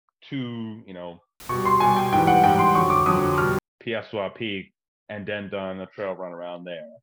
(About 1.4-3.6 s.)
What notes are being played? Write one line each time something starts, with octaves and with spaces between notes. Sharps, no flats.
B2 G3 C#6
C6
B2 G3 G#5
G5
G#2 E3 G3 G5
F#5
G#2 E3 G3 G5
C6
F2 D3 F#3 C#6
D6
F2 D3 F#3 D#6
B2 G3 F6